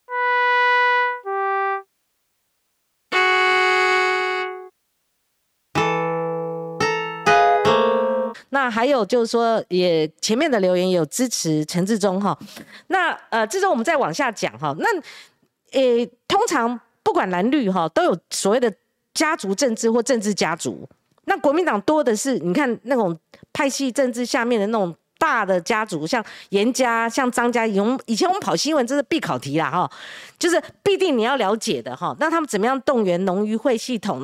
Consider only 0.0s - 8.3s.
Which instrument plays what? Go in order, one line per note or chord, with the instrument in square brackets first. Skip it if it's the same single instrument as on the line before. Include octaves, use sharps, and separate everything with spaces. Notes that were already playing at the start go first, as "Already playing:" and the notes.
[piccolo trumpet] B4
G4
[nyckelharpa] F#4 G#4
[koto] E3 A4
A4 A#5
[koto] G#4 B4 D#5 [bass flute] F5
[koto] A3 A#3 [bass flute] C5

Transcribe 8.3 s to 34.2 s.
那还有就是说，也前面的留言有支持陈志忠哈。那呃，志忠我们再往下讲哈。那呃，通常不管蓝绿哈，都有所谓的家族政治或政治家族。那国民党多的是，你看那种派系政治下面的那种大的家族，像严家、像张家，以以前我们跑新闻，这是必考题啦，哈，就是必定你要了解的哈。那他们怎么样动员农渔会系统？